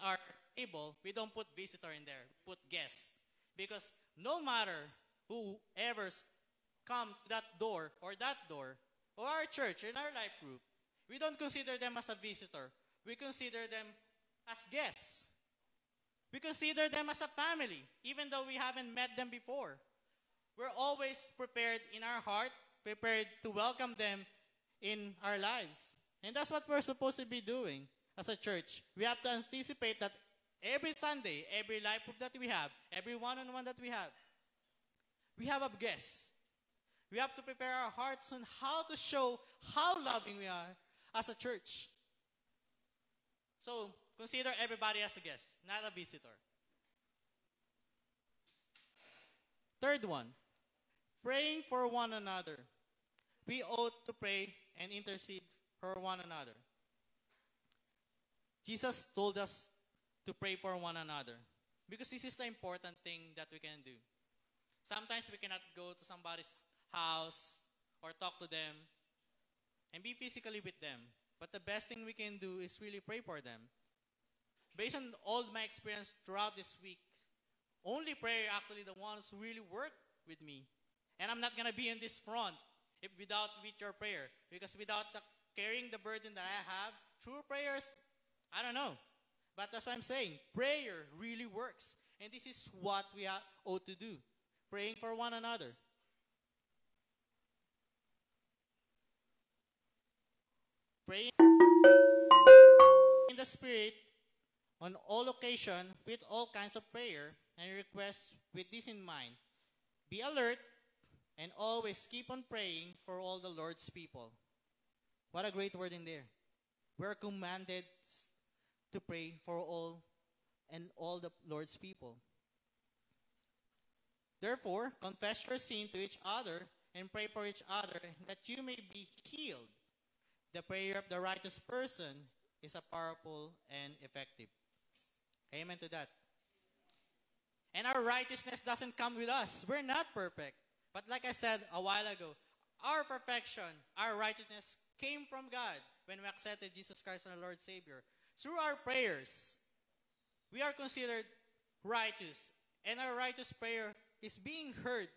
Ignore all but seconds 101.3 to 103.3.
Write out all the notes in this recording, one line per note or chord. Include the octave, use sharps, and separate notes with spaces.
E4
F4
C#5
C6
C5
C#6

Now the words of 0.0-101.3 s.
our table. We don't put visitor in there. We put guest. Because no matter whoever's come to that door or that door or our church in our life group, we don't consider them as a visitor. We consider them as guests. We consider them as a family, even though we haven't met them before. We're always prepared in our heart, prepared to welcome them in our lives. And that's what we're supposed to be doing as a church. We have to anticipate that every Sunday, every life group that we have, every one on one that we have, we have a guest. We have to prepare our hearts on how to show how loving we are as a church. So consider everybody as a guest, not a visitor. Third one, praying for one another. We ought to pray and intercede for one another. Jesus told us to pray for one another because this is the important thing that we can do. Sometimes we cannot go to somebody's house or talk to them and be physically with them. But the best thing we can do is really pray for them. Based on all my experience throughout this week, only prayer actually the ones who really work with me. And I'm not gonna be in this front if without with your prayer. Because without the, carrying the burden that I have, through prayers, I don't know. But that's what I'm saying. Prayer really works. And this is what we are ought to do. Praying for one another. Pray